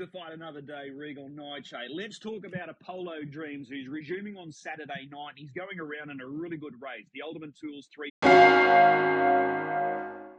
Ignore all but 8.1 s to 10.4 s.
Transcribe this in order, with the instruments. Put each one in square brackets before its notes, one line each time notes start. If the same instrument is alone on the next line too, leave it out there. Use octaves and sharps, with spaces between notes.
[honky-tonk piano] G#1 C#4 F#4 F5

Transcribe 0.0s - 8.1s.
to fight another day, Regal Nightshade. Let's talk about Apollo Dreams, who's resuming on Saturday night. He's going around in a really good race. The Ultimate Tools three